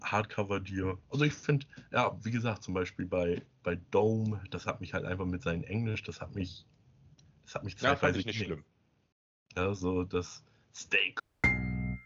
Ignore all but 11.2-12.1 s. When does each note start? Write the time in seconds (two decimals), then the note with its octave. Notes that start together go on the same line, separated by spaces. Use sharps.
11.44 B1 G#2 C7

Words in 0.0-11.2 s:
Hardcover dir, also ich finde, ja, wie gesagt, zum Beispiel bei, bei Dome, das hat mich halt einfach mit seinem Englisch, das hat mich, das hat mich ja, fand ich nicht schlimm. Ja, so das Stay